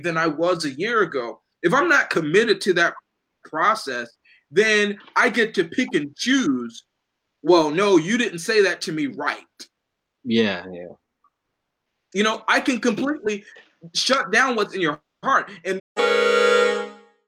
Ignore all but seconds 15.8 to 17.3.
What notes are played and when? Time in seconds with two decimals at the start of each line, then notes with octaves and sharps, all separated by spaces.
15.97 G#3 C#4 A#4 B4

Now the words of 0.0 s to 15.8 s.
than I was a year ago. If I'm not committed to that process, then I get to pick and choose. Well, no, you didn't say that to me right. Yeah, yeah. You know, I can completely shut down what's in your heart. And